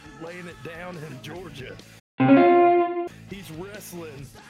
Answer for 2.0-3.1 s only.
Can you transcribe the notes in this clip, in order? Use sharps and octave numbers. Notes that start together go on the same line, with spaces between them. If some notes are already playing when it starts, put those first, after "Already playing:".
C3
C#4
F4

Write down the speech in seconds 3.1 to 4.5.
he's wrestling